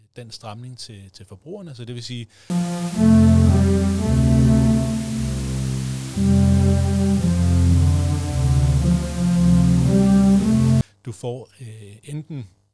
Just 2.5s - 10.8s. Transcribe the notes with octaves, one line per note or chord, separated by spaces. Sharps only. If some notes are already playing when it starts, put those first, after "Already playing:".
Already playing: F3
F2 C3 A3
G3
D2 C3 A3
C2 C3
F2 C3 G3
F2 C3 F3
D3
D2 C3
F3
D2 C3
G3
F2 C3 A3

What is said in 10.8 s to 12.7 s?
du får øh, enten